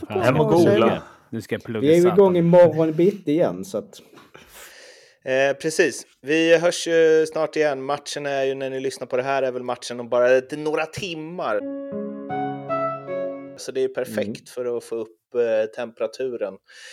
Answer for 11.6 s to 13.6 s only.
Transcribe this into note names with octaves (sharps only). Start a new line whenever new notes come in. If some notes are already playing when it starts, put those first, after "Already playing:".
Already playing: C#4
G#3
C#3 F#5
C#3 E5
F#3 C#5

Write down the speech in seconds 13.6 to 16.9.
Så det är perfekt mm. för att få upp eh, temperaturen